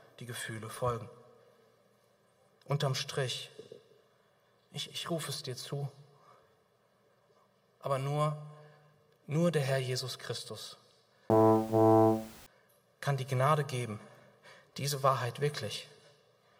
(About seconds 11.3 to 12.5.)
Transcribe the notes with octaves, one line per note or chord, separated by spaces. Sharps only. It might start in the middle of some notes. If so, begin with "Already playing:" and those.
Already playing: A2
A2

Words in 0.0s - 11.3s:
die Gefühle folgen. Unterm Strich ich, ich rufe es dir zu. Aber nur, nur der Herr Jesus Christus